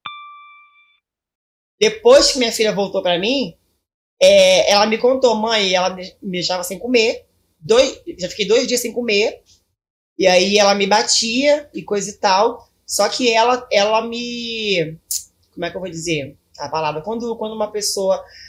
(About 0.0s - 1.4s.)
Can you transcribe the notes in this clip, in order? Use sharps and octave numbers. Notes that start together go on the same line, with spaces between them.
D6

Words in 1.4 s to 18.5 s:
Depois que minha filha voltou pra mim, é, ela me contou, mãe, ela me deixava sem comer. Dois, já fiquei dois dias sem comer. E aí ela me batia e coisa e tal. Só que ela, ela me. Como é que eu vou dizer a palavra? Quando, quando uma pessoa